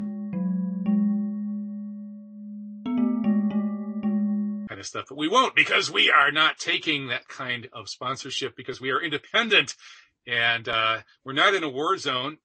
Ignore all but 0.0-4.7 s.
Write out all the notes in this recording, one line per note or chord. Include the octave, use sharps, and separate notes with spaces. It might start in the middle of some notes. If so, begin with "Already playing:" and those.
Already playing: G#3
F#3
G#3
B3
A3
G#3
A3
G#3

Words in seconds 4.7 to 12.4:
kind of stuff, but we won't because we are not taking that kind of sponsorship because we are independent and uh, we're not in a war zone.